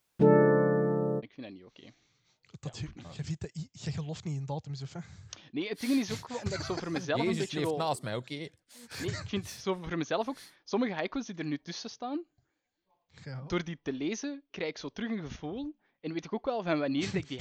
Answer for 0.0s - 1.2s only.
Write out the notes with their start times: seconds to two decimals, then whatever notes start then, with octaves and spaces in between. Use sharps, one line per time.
0.19 C#3 F3 G#3 D4 A4